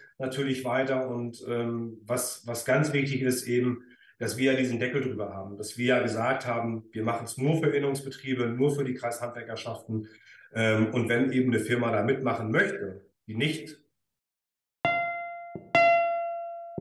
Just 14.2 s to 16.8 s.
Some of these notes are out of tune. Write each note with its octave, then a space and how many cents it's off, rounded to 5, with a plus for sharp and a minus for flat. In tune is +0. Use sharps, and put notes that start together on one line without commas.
F5 -20
F5 -40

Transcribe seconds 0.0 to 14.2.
natürlich weiter und ähm, was was ganz wichtig ist eben, dass wir ja diesen Deckel drüber haben, dass wir ja gesagt haben, wir machen es nur für Innungsbetriebe, nur für die Kreishandwerkerschaften ähm, und wenn eben eine Firma da mitmachen möchte, die nicht